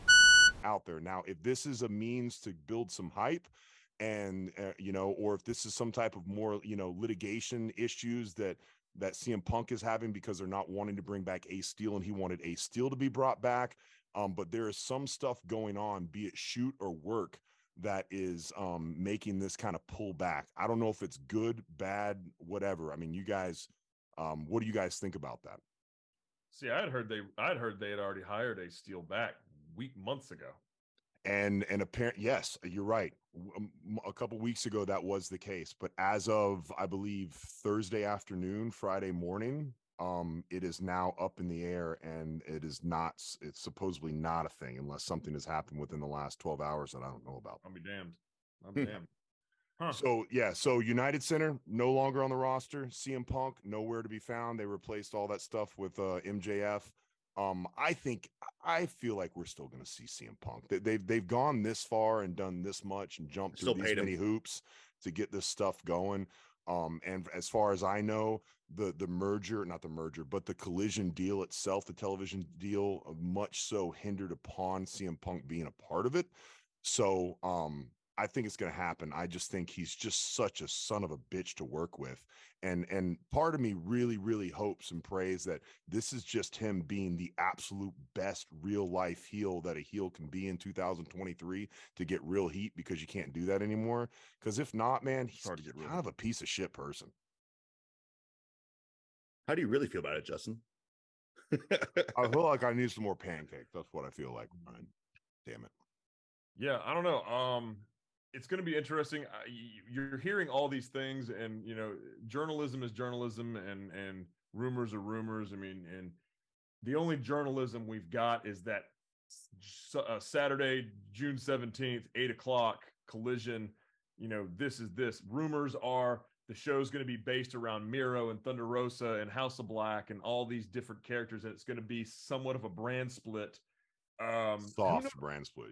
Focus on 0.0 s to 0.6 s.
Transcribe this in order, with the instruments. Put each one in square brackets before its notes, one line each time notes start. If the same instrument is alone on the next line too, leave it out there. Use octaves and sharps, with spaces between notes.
[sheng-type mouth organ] F#6